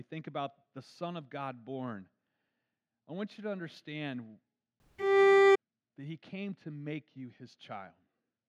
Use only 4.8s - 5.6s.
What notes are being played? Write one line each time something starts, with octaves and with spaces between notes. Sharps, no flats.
G4